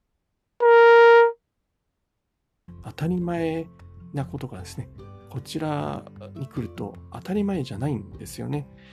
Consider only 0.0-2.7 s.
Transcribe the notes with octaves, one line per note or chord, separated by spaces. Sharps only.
A#4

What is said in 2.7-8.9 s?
当たり前なことがですね、こちらに来ると当たり前じゃないんですよね。